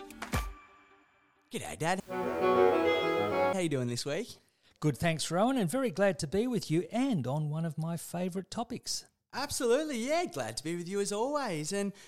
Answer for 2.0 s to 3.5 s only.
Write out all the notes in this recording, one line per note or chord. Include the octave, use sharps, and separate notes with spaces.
B2 F#3
E2
B2 F#3
F#2
E3
F#2 G#4
E3
G#2
F#3 C#4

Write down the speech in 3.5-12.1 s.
How you doing this week? Good, thanks, Rowan, and very glad to be with you and on one of my favourite topics. Absolutely, yeah. Glad to be with you as always, and